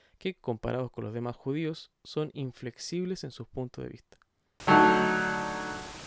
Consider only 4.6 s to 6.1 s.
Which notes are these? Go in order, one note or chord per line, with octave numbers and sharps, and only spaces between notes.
D3 F#3 A3 D#4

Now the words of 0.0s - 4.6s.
que, comparados con los demás judíos, son inflexibles en sus puntos de vista,